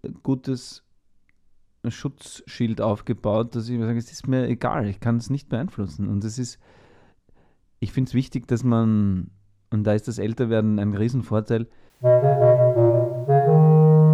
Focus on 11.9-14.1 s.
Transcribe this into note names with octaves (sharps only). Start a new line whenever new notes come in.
B2
C#3
B2
B2
A#2
B2
C#3
D#3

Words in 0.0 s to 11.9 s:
gutes Schutzschild aufgebaut, dass ich mir sage, es ist mir egal, ich kann es nicht beeinflussen. Und es ist, ich finde es wichtig, dass man, und da ist das Älterwerden ein Riesenvorteil,